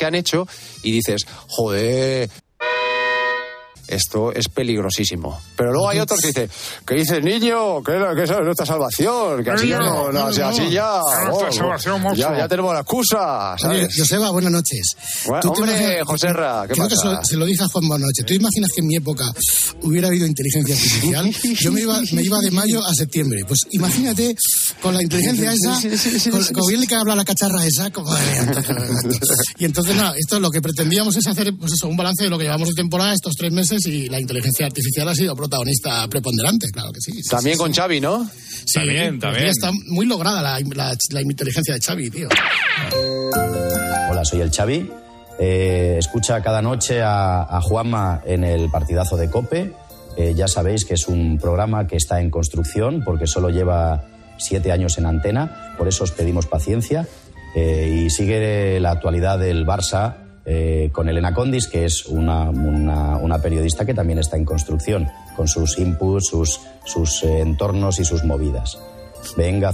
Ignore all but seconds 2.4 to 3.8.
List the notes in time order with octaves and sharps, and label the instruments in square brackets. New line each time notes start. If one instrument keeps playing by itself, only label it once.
[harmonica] B4 D#5